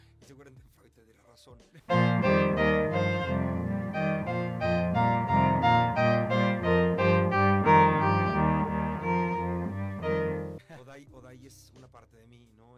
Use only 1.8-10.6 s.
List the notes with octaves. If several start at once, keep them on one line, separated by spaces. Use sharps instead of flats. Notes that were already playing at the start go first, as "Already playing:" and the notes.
A#2 F3 C5 F5
F2 D#3 G3 G4 C5
D#2 D#3 G3 A#4 D#5
G2 F3 C5 F5
F2 C3 G3
A#2 G3
F2 D#3 G3 D#5 G5
A#2 F3 C5 F5
F2 F3 D#5 G5
A#2 G3 F5 A#5
F2 C3 D#3 G3 F5 A#5
A#2 F3 F5 A#5
A#2 G3 D#5 G5
A#2 G3 C5 F5
F2 F3 A#4 D#5
G2 F3 G4 C5
G2 G3 G4
F2 D#3 G3 A#4
G2 F3 G4
D#2 D#3 G3
D#2 D#3 G3
F2 F3 A#4
F2 F3
G2 G3
F2 D#3 G3 A#4 D#5